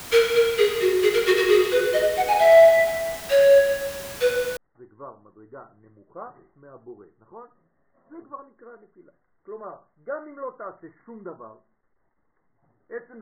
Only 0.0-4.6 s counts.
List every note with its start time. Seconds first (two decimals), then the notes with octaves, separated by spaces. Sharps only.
0.12 A#4
0.35 A#4
0.58 G#4
0.81 F#4
1.03 G#4
1.14 A#4
1.27 F#4
1.37 F#4
1.49 G#4
1.72 B4
1.93 D#5
2.17 F#5
2.28 G#5
2.39 E5
3.30 C#5
4.21 B4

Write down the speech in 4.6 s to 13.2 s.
זה כבר מדרגה נמוכה מהבורא, נכון? זה כבר נקרא נפילה. כלומר, גם אם לא תעשה שום דבר, עצם